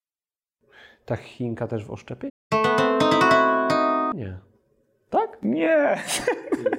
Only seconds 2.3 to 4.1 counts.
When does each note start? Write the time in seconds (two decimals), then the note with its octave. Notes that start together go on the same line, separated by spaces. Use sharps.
2.52 A3
2.64 B3
2.78 C4
3.00 D#4
3.11 E4
3.21 F#4
3.31 E4
3.70 D#4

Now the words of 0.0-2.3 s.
Ta Chinka też w oszczepie?